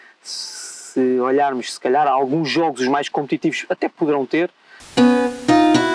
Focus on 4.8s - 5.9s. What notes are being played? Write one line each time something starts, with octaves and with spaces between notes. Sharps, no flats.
B3 C#4
D#4 F4
E4 F#4